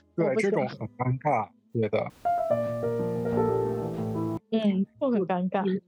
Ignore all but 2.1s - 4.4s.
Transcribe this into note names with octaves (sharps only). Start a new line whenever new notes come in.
F5
E5
A#2 D5
A#2
A#2 A#4
F3
A#2
A#4
A#1
A4
A#1 G4
A3
E3
A2
E3 E4